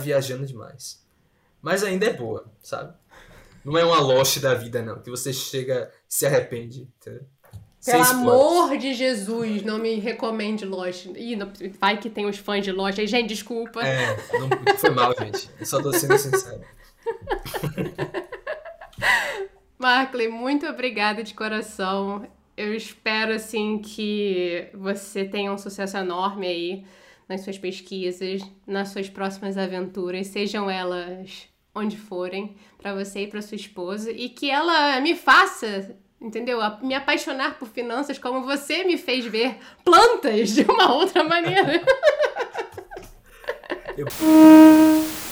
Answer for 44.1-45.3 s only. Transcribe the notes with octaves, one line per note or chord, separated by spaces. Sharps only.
D#4